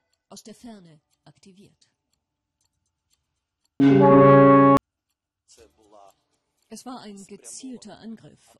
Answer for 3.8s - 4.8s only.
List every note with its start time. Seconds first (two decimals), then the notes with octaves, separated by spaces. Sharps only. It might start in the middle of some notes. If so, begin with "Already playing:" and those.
Already playing: C#3
3.90 G3
4.00 C#4
4.10 C#3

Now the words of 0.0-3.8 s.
aus der Ferne aktiviert.